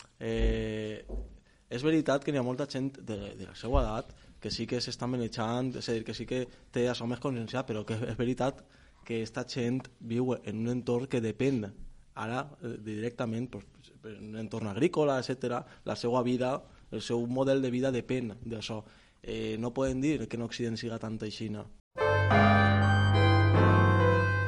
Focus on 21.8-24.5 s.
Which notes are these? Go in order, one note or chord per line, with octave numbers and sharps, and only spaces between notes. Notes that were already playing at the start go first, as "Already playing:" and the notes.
G1 A4 C5 D5
C#2 G#3 D5 F5 G5 D#6
G5 C#6 G6
E4 G#4 B4 G5 C6
D#3 E3 F#3 A3 B3 C5
B4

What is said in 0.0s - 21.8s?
eh, és veritat que n'hi ha molta gent de, de la seva edat que sí que s'està manejant, és a dir, que sí que té això més conscienciat, però que és veritat que esta gent viu en un entorn que depèn ara eh, directament pues, en un entorn agrícola, etc. La seva vida, el seu model de vida depèn d'això. Eh, no poden dir que en Occident siga tanta aixina,